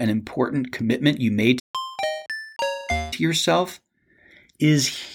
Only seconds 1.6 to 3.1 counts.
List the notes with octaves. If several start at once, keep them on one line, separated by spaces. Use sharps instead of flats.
C6
D#5 G5
A6
C#5 A#5
D#2 F5 C7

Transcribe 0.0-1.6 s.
an important commitment you made